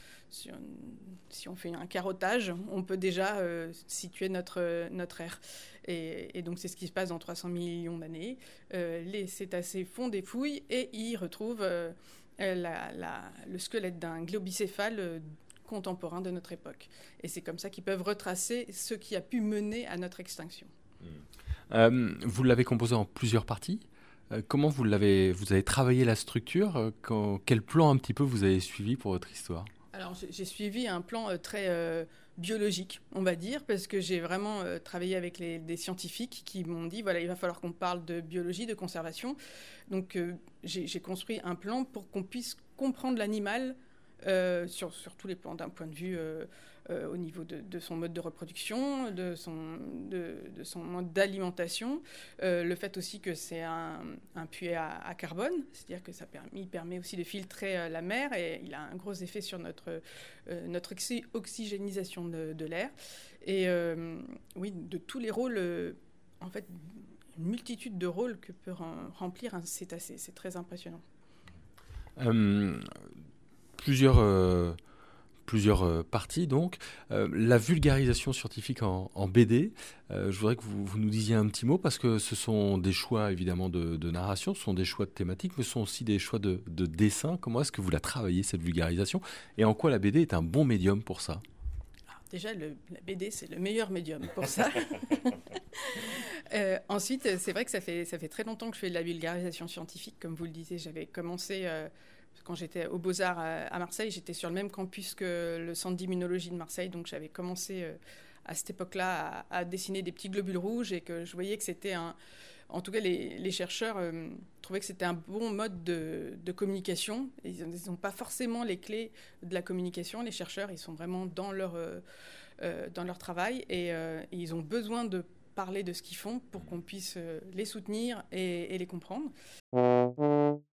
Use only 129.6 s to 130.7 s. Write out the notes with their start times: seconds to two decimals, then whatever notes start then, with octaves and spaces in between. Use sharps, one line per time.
129.74 B2
130.19 D3